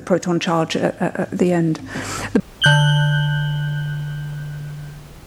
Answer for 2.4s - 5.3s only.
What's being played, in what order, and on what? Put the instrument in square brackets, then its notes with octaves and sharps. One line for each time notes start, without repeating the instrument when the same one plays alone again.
[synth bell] D3 F#6 G6 F#7 G7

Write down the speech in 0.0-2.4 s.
proton charge at, at, the end. The